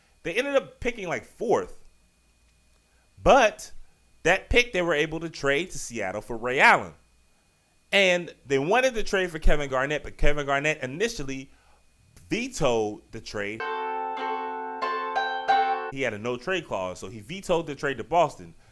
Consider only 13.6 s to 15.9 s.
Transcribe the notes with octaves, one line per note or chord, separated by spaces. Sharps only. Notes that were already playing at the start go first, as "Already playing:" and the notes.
Already playing: C4 F#4 A4 G5
C4 F#4 A4
C4 F#4 A4 A5
G5
C4 F#4 A4 G5